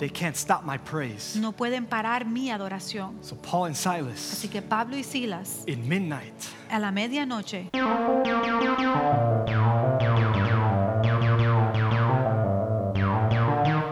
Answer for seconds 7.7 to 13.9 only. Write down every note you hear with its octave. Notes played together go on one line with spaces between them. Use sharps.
C4
A3
A#3
C4
A#3
A#3
C4
C4
D3
A#2
A2
A2
A#2
C3
A#2
A2
G2
A#2
A2
G2
A2
A#2
A#2
A#2
A2
A2
A#2
C3
A2
G2
A2
G2
G2
A2
A#2
D3
D#3